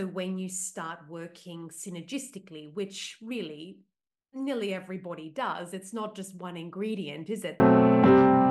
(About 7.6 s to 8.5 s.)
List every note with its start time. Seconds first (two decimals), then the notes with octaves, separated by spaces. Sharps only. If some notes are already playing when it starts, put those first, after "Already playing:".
Already playing: B2 F#3 A3 C4
8.03 C3 G3 C4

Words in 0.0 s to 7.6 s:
when you start working synergistically, which really nearly everybody does, it's not just one ingredient, is it?